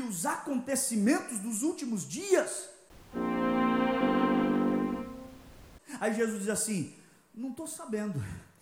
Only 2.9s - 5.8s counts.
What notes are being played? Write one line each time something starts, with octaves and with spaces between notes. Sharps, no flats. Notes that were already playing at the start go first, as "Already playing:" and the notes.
A#1 A#3 C4
G1